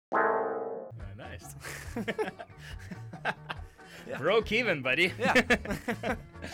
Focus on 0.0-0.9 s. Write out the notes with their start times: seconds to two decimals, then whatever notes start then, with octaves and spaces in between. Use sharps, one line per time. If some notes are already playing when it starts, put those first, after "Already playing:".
0.12 C2 A2 G#3 A3